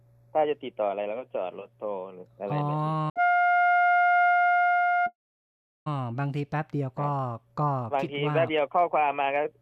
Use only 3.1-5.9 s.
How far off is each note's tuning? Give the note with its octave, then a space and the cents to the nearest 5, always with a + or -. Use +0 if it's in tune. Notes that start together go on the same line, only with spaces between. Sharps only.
F5 +25